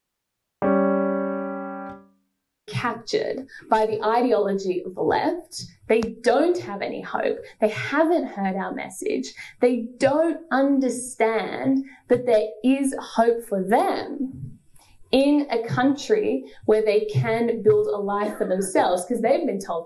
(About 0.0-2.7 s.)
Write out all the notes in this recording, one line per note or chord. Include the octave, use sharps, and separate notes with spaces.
G3 C#4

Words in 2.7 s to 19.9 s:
captured by the ideology of the left. They don't have any hope. They haven't heard our message. They don't understand that there is hope for them in a country where they can build a life for themselves because they've been told